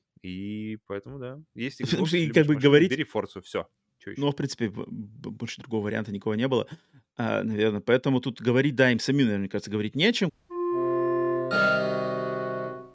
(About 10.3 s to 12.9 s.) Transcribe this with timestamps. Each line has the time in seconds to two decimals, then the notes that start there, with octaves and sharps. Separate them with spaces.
10.51 F4
10.71 C3
11.51 D#3 G3 D#5 F6
11.82 F#4